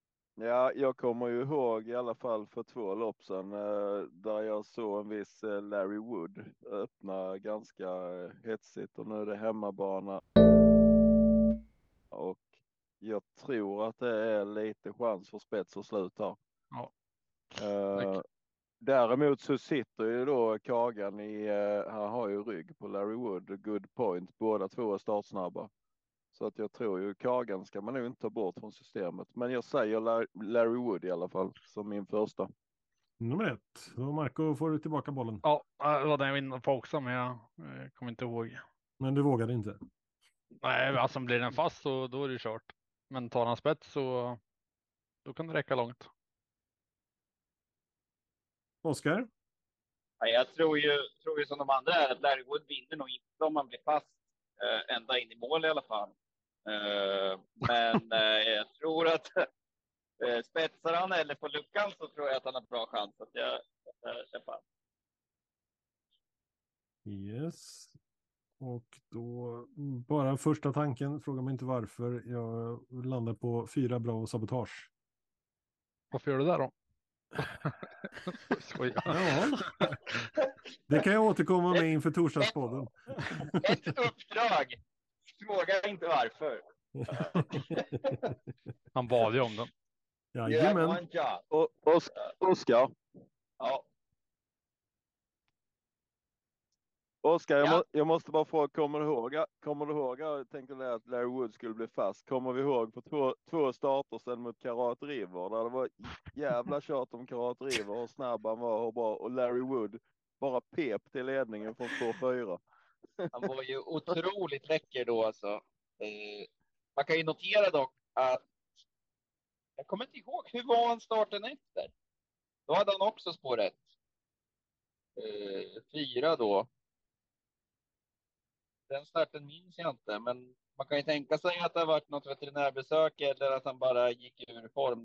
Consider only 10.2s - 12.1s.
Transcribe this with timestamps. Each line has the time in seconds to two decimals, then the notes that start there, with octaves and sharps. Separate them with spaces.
10.36 A1 A3 D5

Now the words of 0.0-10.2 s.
Ja, jag kommer ju ihåg i alla fall för två lopp sedan eh, där jag såg en viss eh, Larry Wood öppna ganska eh, hetsigt och nu är det hemmabana